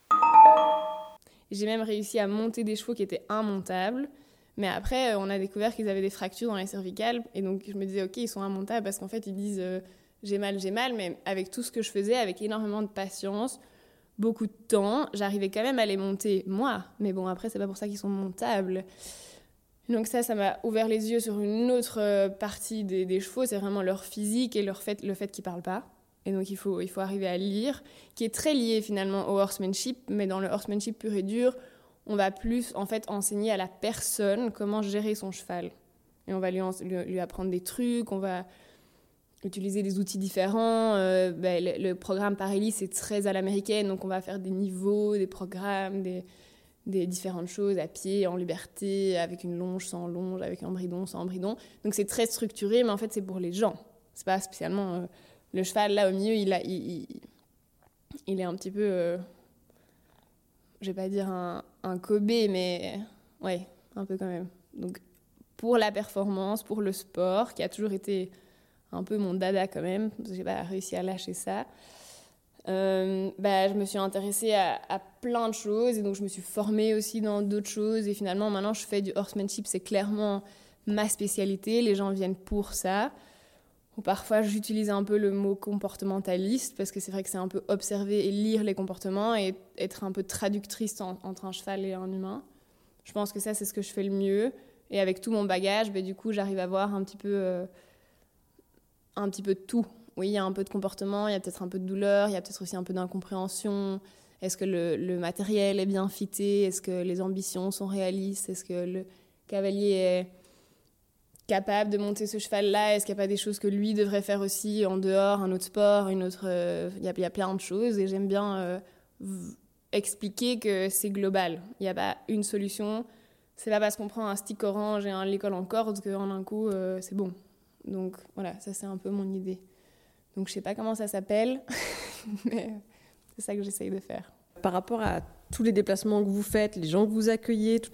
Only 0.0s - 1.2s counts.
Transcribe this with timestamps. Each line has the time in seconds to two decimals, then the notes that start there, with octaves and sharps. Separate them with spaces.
0.11 D#6
0.22 A#5
0.34 A5
0.45 D#5
0.57 D6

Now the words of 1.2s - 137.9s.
J'ai même réussi à monter des chevaux qui étaient immontables. Mais après, on a découvert qu'ils avaient des fractures dans les cervicales. Et donc, je me disais, OK, ils sont immontables parce qu'en fait, ils disent, euh, j'ai mal, j'ai mal. Mais avec tout ce que je faisais, avec énormément de patience, beaucoup de temps. J'arrivais quand même à les monter moi, mais bon après c'est pas pour ça qu'ils sont montables. Donc ça, ça m'a ouvert les yeux sur une autre euh, partie des, chevaux, c'est vraiment leur physique et leur fait, le fait qu'ils parlent pas. Et donc il faut, il faut arriver à lire, qui est très lié finalement au horsemanship, mais dans le horsemanship pur et dur, on va plus en fait enseigner à la personne comment gérer son cheval. Et on va lui, lui apprendre des trucs, on va utiliser des outils différents. Euh, ben, le, programme Parelli, c'est très à l'américaine, donc on va faire des niveaux, des programmes, des, des, différentes choses à pied, en liberté, avec une longe, sans longe, avec un bridon, sans bridon. Donc c'est très structuré, mais en fait c'est pour les gens. C'est pas spécialement... Euh, le cheval, là, au milieu, il, a, il, il, est un petit peu... Euh, je vais pas dire un, un Kobe, mais ouais, un peu quand même. Donc pour la performance, pour le sport, qui a toujours été un peu mon dada quand même, j'ai pas réussi à lâcher ça. Euh, bah, je me suis intéressée à, plein de choses et donc je me suis formée aussi dans d'autres choses et finalement maintenant je fais du horsemanship, c'est clairement ma spécialité, les gens viennent pour ça. Ou parfois j'utilise un peu le mot comportementaliste parce que c'est vrai que c'est un peu observer et lire les comportements et être un peu traductrice entre un cheval et un humain. Je pense que ça c'est ce que je fais le mieux et avec tout mon bagage, bah, du coup j'arrive à voir un petit peu... Euh, un petit peu de tout. Oui, il y a un peu de comportement, il y a peut-être un peu de douleur, il y a peut-être aussi un peu d'incompréhension. Est-ce que le, matériel est bien fité? Est-ce que les ambitions sont réalistes? Est-ce que le cavalier est capable de monter ce cheval-là? Est-ce qu'il n'y a pas des choses que lui devrait faire aussi en dehors, un autre sport, une autre... Euh, il y, a, y, a plein de choses et j'aime bien euh, expliquer que c'est global. Il n'y a pas une solution. C'est pas parce qu'on prend un stick orange et un l'école en corde qu'en un coup, euh, c'est bon. Donc voilà, ça c'est un peu mon idée. Donc je sais pas comment ça s'appelle, mais c'est ça que j'essaye de faire. Par rapport à tous les déplacements que vous faites, les gens que vous accueillez, toutes